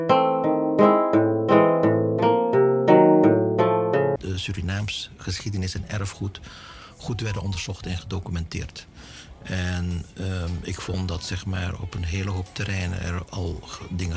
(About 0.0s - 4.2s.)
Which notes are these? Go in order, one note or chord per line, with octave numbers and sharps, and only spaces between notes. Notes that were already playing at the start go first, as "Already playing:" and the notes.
Already playing: E3
A3 C4
D#3
G#3 C4 E4
A2
E3 G#3 C4
A2
F3 A#3
C3
D#3 F#3
A2
F3 A3
C#3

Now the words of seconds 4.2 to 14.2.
Surinaams geschiedenis en erfgoed goed werden onderzocht en gedocumenteerd. En ehm, ik vond dat zeg maar, op een hele hoop terreinen er al dingen